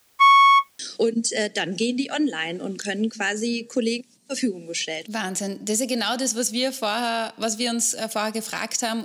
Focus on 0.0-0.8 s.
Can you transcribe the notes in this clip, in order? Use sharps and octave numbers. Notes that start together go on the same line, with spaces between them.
C#6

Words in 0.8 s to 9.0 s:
Und äh, dann gehen die online und können quasi Kollegen Verfügung gestellt. Wahnsinn. Das ist ja genau das, was wir vorher, was wir uns äh, vorher gefragt haben,